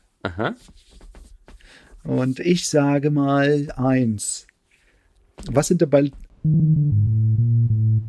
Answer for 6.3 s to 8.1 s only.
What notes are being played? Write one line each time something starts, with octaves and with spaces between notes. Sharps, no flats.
D#3
E3
D#3
D3
G#2
A2
A#2
A2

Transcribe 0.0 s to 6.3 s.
Aha. Und ich sage mal eins. Was sind dabei,